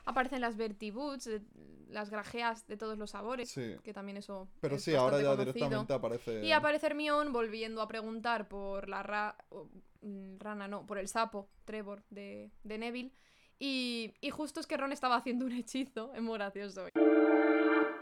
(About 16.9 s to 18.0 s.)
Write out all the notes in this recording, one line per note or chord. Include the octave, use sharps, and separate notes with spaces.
D#4 E4 A4 D5 F5 G5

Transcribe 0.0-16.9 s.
Aparecen las Bertie Boots, eh, las grajeas de todos los sabores. Sí. Que también eso. Pero es sí, ahora ya conocido. directamente aparece... Y aparece Hermione volviendo a preguntar por la ra- mm, rana, no, por el sapo, Trevor, de, de Neville. Y, y justo es que Ron estaba haciendo un hechizo, es muy gracioso.